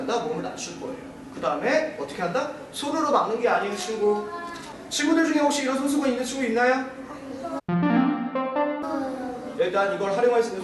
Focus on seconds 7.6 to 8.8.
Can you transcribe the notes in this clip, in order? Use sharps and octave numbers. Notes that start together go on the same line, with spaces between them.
F3
D4
A#3
C4
C4
D4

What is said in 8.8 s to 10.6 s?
일단 이걸 활용할 수 있는